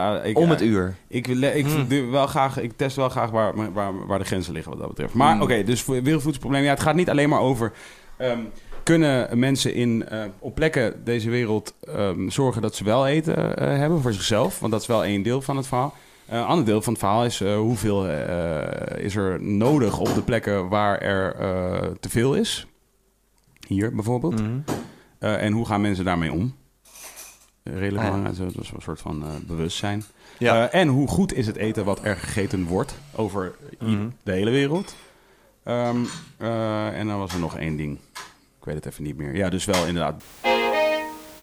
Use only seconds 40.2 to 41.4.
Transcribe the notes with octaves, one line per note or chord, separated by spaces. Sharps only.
A#3 F4 G#4 C5
D#4 D#5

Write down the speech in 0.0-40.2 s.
ik, om het uur. Ik, wil- ik Mm. doe wel graag, ik test wel graag waar, waar, waar de grenzen liggen wat dat betreft. Maar Mm. oké, dus voor het wereldvoedselprobleem. Ja, het gaat niet alleen maar over... ehm, kunnen mensen in, eh, op plekken deze wereld ehm, zorgen dat ze wel eten eh, hebben voor zichzelf? Want dat is wel één deel van het verhaal. Eh, Een ander deel van het verhaal is hoeveel is er nodig op de plekken waar er te veel is. Hier bijvoorbeeld. Mhm. En hoe gaan mensen daarmee om? Redelijk Ah, belangrijk, dat is een soort van bewustzijn. Ja. En hoe goed is het eten wat er gegeten wordt over Mhm. de hele wereld? Ehm, eh, en dan was er nog één ding. Ik weet het even niet meer. Ja, dus wel inderdaad.